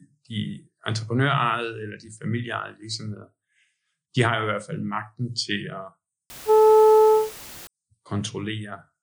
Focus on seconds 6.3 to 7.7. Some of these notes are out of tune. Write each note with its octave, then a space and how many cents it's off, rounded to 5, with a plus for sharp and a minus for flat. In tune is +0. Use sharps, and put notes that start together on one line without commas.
A4 -25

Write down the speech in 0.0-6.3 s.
de entreprenørejede eller de familieejede virksomheder, de har jo i hvert fald magten til at